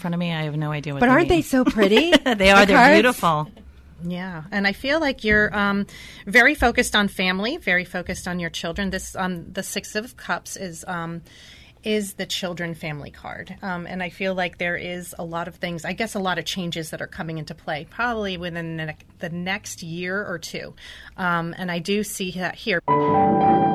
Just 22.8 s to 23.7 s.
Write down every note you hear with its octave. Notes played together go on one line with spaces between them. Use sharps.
D3 B5
G2
G5
A1
G5
A1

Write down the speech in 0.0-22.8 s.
front of me i have no idea what they mean. But they aren't they so pretty? they are The they're cards? beautiful Yeah, and I feel like you're um, very focused on family, very focused on your children. This um, the Six of Cups is um, is the children family card, um, and I feel like there is a lot of things. I guess a lot of changes that are coming into play, probably within the, ne- the next year or two. Um, and I do see that here